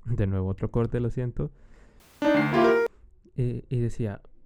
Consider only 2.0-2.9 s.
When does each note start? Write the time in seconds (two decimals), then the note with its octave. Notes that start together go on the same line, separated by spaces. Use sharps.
2.22 D4 D#4
2.34 D2 C7
2.51 A#3 E4 F4 G4
2.64 A#4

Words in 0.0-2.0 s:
De nuevo, otro corte, lo siento.